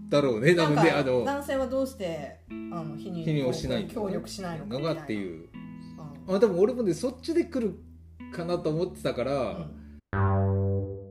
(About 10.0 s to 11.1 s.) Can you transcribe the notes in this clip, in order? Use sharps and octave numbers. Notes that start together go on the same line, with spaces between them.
G2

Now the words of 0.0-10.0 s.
だろうね。なのであの男性はどうしてあの否認をしない協力しないのかっていう、うん、あでも俺もねそっちで来るかなと思ってたから、